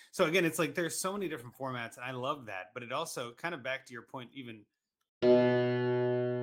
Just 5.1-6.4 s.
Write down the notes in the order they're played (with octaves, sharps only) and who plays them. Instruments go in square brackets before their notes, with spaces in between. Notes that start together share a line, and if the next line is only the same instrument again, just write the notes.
[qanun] B2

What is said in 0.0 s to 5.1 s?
so again it's like there's so many different formats and i love that but it also kind of back to your point even